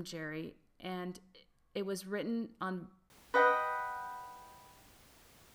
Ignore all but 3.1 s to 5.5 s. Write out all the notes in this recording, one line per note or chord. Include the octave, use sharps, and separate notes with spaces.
B4 D#5 F#5 G5